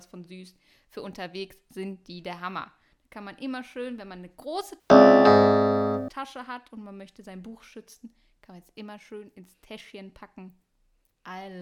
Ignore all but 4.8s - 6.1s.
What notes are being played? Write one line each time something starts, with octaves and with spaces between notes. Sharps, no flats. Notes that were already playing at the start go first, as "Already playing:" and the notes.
C#2 C4 D5 E5
G#2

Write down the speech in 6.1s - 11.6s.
Tasche hat und man möchte sein Buch schützen, kann man es immer schön ins Täschchen packen. I